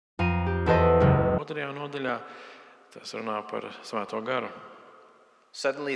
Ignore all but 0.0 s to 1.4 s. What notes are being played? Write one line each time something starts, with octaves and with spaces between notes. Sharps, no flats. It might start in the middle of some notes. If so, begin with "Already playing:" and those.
F2 F4 F5 A#5 D#7
G4
E2 E4 A4 B4 C5 D#5
F#1 C#2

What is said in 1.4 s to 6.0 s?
otrajā nodaļā, tas runā par Svēto garu. Suddenly